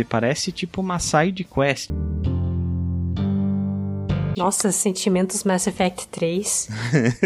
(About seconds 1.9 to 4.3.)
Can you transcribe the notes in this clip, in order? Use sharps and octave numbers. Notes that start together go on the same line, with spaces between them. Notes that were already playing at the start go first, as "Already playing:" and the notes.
Already playing: D#2 D3 G3 D4
F2 C3 F3
G2 D3 G3
G1 G2 D3 F3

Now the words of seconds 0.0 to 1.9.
Parece tipo uma side quest.